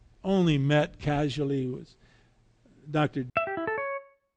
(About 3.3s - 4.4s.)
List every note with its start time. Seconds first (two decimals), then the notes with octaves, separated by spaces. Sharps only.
3.37 E5
3.47 G4
3.57 E4
3.67 A4
3.78 C#5